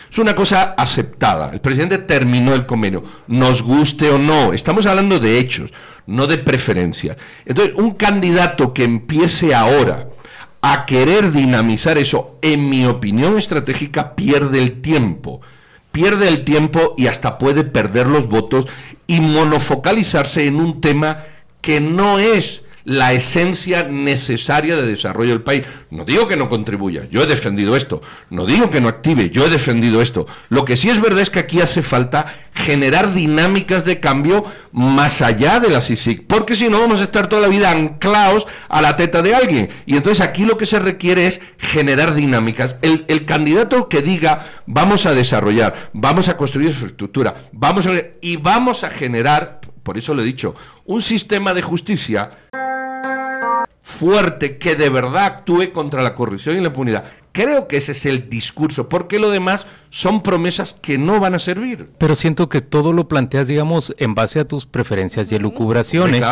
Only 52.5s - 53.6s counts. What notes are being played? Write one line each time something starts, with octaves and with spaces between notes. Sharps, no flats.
C4
C4
A#3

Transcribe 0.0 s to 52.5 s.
Es una cosa aceptada. El presidente terminó el convenio. Nos guste o no. Estamos hablando de hechos, no de preferencias. Entonces, un candidato que empiece ahora a querer dinamizar eso, en mi opinión estratégica, pierde el tiempo. Pierde el tiempo y hasta puede perder los votos y monofocalizarse en un tema que no es la esencia necesaria de desarrollo del país. No digo que no contribuya, yo he defendido esto. No digo que no active, yo he defendido esto. Lo que sí es verdad es que aquí hace falta generar dinámicas de cambio más allá de la CICIC, porque si no vamos a estar toda la vida anclados a la teta de alguien. Y entonces aquí lo que se requiere es generar dinámicas. El, el candidato que diga vamos a desarrollar, vamos a construir infraestructura, vamos a, y vamos a generar, por eso lo he dicho, un sistema de justicia